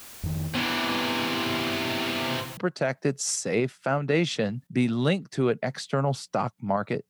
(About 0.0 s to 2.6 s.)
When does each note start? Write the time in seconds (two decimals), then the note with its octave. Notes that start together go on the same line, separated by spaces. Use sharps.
0.24 F2 D#3
0.55 C3 E3 B3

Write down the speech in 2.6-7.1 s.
protected, safe foundation be linked to an external stock market